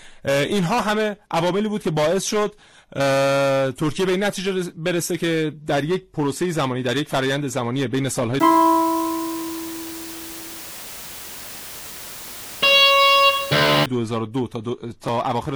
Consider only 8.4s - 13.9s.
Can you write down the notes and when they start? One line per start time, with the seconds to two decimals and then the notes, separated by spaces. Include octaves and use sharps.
8.41 E4 C6
12.64 C#5
13.52 D2